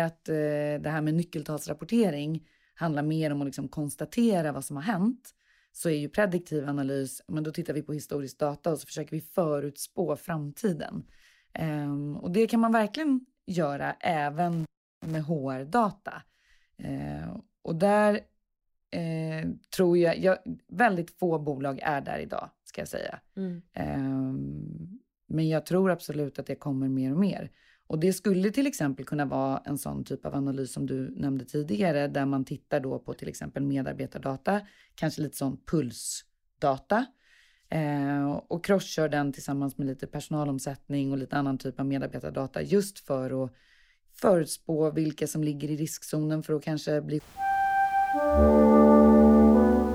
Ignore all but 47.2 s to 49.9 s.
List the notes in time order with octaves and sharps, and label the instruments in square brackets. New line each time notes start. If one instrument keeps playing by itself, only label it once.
[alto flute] G5
D4
[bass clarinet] D2
[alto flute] B3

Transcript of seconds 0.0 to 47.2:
att eh, det här med nyckeltalsrapportering handlar mer om att liksom konstatera vad som har hänt, så är ju prediktiv analys, men då tittar vi på historisk data och så försöker vi förutspå framtiden. Um, och det kan man verkligen göra även med HR-data. Uh, och där uh, tror jag, jag, väldigt få bolag är där idag, ska jag säga. Mm. Um, men jag tror absolut att det kommer mer och mer. Och det skulle till exempel kunna vara en sån typ av analys som du nämnde tidigare, där man tittar då på till exempel medarbetardata, kanske lite sån pulsdata, eh, och crosskör den tillsammans med lite personalomsättning och lite annan typ av medarbetardata, just för att förutspå vilka som ligger i riskzonen för att kanske bli